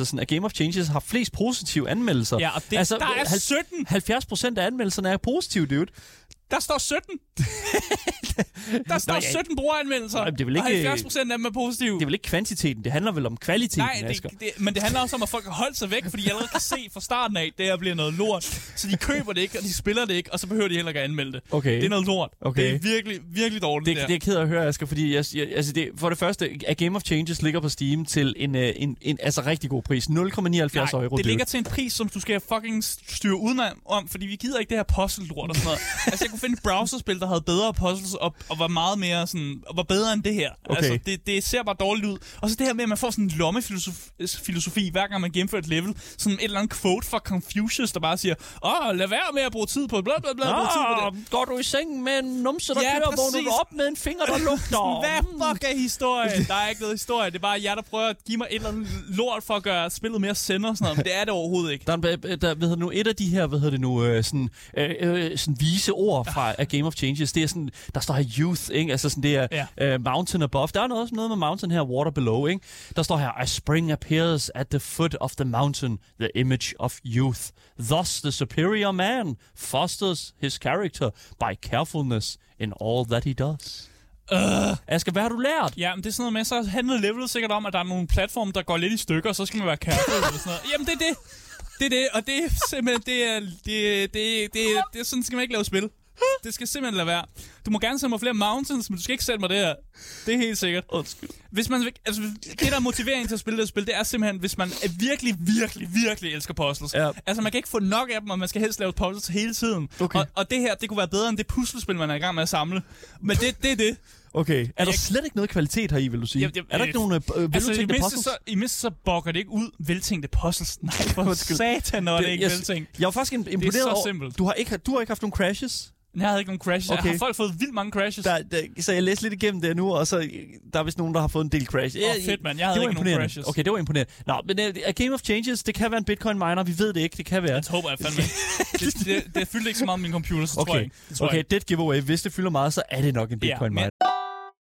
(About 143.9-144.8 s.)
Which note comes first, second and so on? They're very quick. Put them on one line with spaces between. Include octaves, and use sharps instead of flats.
F#5 G4 B5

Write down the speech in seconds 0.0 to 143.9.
sådan, at Game of Changes har flest positive anmeldelser. Ja, og det, altså, der er hal- 17. 70 procent af anmeldelserne er positive, dude. Der står 17. der står Nå, ja. 17 brugeranmeldelser. Nå, det er vel Og ikke- 70 procent af dem er positive. Det er vel ikke kvantiteten, det handler vel om kvaliteten, Nej, Asger. det, det, men det handler også om, at folk har holdt sig væk, fordi de allerede kan se fra starten af, at det her bliver noget lort. Så de køber det ikke, og de spiller det ikke, og så behøver de heller ikke at anmelde det. Okay. Det er noget lort. Okay. Det er virkelig, virkelig dårligt. Det, der. det er ked af at høre, Asger, fordi jeg, jeg, altså det, for det første, at Game of Changes ligger på Steam til en, øh, en, en altså rigtig god pris. 0,79 Nej, euro. det ligger til en pris, som du skal fucking styre udenom, om, fordi vi gider ikke det her puzzle-lort og sådan noget. altså, jeg kunne finde browserspil, der havde bedre puzzles og, og var meget mere sådan, og var bedre end det her. Okay. Altså, det, det ser bare dårligt ud. Og så det her med, at man får sådan en lommefilosofi, filosofi, hver gang man gennemfører et level. Sådan et eller andet quote fra Confucius, der bare siger, åh, lad være med at bruge tid på bla bla bla, bruge tid på det. Ah, går du i seng med en numse, der Ja, kører, vågner du op med en finger, der lugter? Hvad fuck er historie? Der er ikke noget historie. Det er bare jer, der prøver at give mig et eller andet lort for at gøre spillet mere sender og sådan noget. Men det er det overhovedet ikke. Der er, der, der det nu, et af de her, hvad hedder det nu, øh, sådan, øh, øh, sådan vise ord fra A Game of Changes, det er sådan, der står her youth, ikke? Altså sådan, det er Ja. øh, mountain above. Der er noget, noget med mountain her, water below, ikke? Der står her, A spring appears at the foot of the mountain, the image of youth. Thus the superior man fosters his character by carefulness in all that he does. Uh. Asger, hvad har du lært? Ja, men det er sådan noget med, så handler levelet sikkert om, at der er nogle platforme, der går lidt i stykker, og så skal man være careful eller sådan noget. Jamen, det er det. Det er det, og det er simpelthen, det er, det, det, det, det, det sådan skal man ikke lave spil. Det skal simpelthen lade være. Du må gerne sende mig flere mountains, men du skal ikke sende mig det her. Det er helt sikkert. Undskyld. Hvis man, altså, det, der er motivering til at spille det spil, det er simpelthen, hvis man er virkelig, virkelig, virkelig elsker puzzles. Ja. Altså, man kan ikke få nok af dem, og man skal helst lave puzzles hele tiden. Okay. Og, og det her, det kunne være bedre end det puslespil, man er i gang med at samle. Men det, det er det. Okay. Er der Jeg- slet ikke noget kvalitet her i, vil du sige? Jamen, er der ikke nogen øh, øh, Altså, i veludtænkte mindste, puzzles? så, i mindste så bokker det ikke ud veltænkte puzzles. Nej, for satan, når det, det er ikke jeg, veltænkt. jeg var faktisk im- imponeret så over, simpelt. Du har, ikke, du har ikke haft nogen crashes? Jeg havde ikke nogen crashes. Okay. Okay. Jeg har folk fået vildt mange crashes. Der, der, så jeg læste lidt igennem det nu, og så der er vist nogen, der har fået en del crash. Åh, fedt, mand. Jeg havde det var ikke nogen crashes. Okay, det var imponerende. Nå, men uh, A Game of Changes, det kan være en bitcoin miner. Vi ved det ikke. Det kan være. Det håber jeg fandme det, det, det fyldte ikke så meget med min computer, så tror jeg Okay, ikke. Det tror okay jeg det et giveaway. Hvis det fylder meget, så er det nok en bitcoin ja, miner.